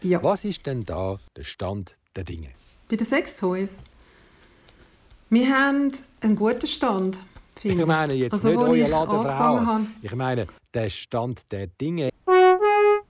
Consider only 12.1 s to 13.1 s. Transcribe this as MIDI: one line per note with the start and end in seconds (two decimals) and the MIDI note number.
12.29 12.52 66
12.61 12.95 68